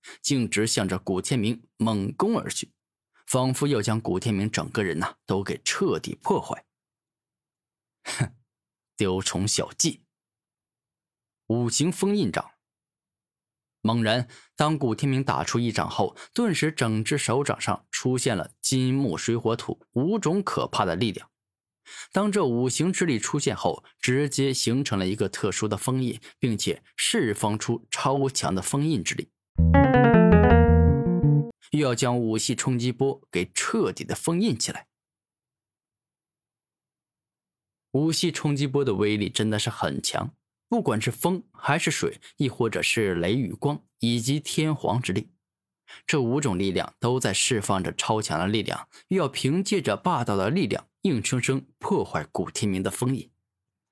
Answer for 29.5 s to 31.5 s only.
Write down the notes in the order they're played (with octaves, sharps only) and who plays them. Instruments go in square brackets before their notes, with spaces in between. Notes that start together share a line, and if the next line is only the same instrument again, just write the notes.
[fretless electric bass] E2
[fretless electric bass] C#3 [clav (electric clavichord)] C#4
[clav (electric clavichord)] C4
[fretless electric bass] C#3 [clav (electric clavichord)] B3
[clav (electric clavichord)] A#3
[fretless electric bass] F3 [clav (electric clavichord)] A3
[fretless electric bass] E2 [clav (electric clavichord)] G#3
[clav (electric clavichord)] B3
[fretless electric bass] E2 [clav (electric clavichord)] A#3
[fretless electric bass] E2
C#3
F3
D3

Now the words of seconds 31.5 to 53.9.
又要将五系冲击波给彻底的封印起来。五系冲击波的威力真的是很强。不管是风还是水，亦或者是雷与光，以及天皇之力，这五种力量都在释放着超强的力量，又要凭借着霸道的力量，硬生生破坏古天明的封印。